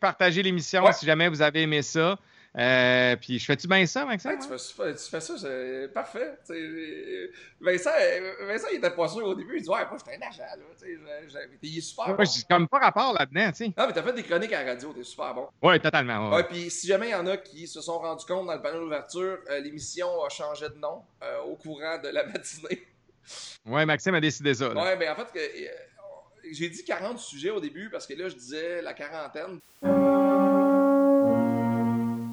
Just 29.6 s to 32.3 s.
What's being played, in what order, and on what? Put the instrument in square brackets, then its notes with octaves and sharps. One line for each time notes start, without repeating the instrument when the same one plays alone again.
[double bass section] G3 [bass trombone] C#4
[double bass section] A#2 A#3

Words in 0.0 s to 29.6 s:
Partagez l'émission si jamais vous avez aimé ça. Euh, puis je fais-tu bien ça, Maxime? tu, fais, tu, fais, ça, c'est parfait. Vincent, Vincent, il était pas sûr au début. Il dit Ouais, moi, j'étais un agent. Là, il est super bon. J'ai comme pas rapport là-dedans. Non, mais t'as fait des chroniques à la radio, t'es super bon. Oui, totalement. Ouais. puis si jamais il y en a qui se sont rendus compte dans le panneau d'ouverture, l'émission a changé de nom au courant de la matinée. Ouais, Maxime a décidé ça. Ouais, ben en fait, euh, j'ai dit 40 sujets au début parce que là, je disais la quarantaine.